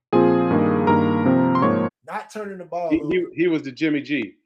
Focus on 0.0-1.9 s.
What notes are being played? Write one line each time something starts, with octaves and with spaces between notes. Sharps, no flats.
A#2 F3 C4 F4 G#4 G#5
G2 D#3 A#3 D#4
G2 D#3 A#3 A#4 A#5
C3 F3 C4
C6
G#2 F3 A#3 C#5 C#6